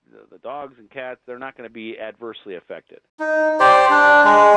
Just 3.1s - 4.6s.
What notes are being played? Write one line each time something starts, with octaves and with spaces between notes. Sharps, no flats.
D#4
G4 C5 D5
D4
G#3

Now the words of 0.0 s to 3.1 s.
the the dogs and cats. They're not going to be adversely affected.